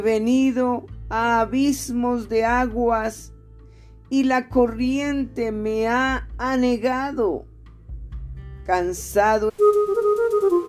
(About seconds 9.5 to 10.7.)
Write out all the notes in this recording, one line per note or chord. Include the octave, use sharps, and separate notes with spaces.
G#4
G#4
G4
A#4
G#4
A#4
G#4
G4
F4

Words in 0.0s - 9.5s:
venido a abismos de aguas y la corriente me ha anegado. Cansado